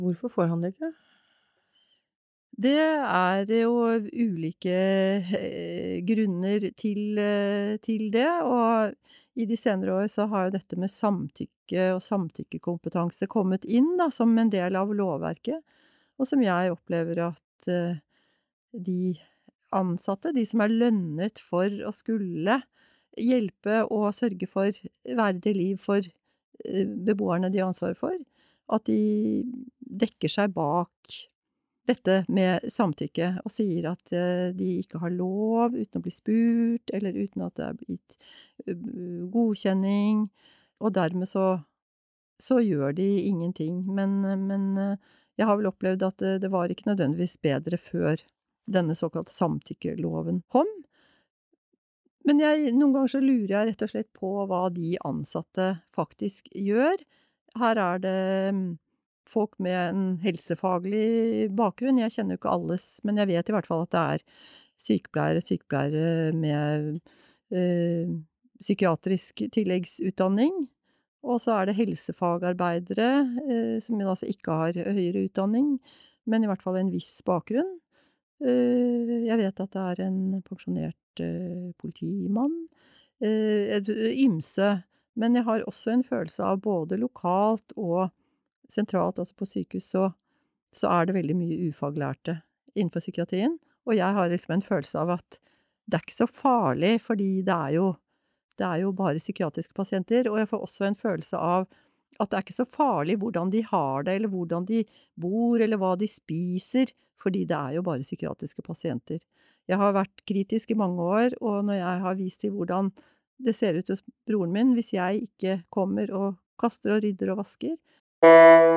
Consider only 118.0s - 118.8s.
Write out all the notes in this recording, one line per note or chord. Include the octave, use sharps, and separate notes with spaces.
E3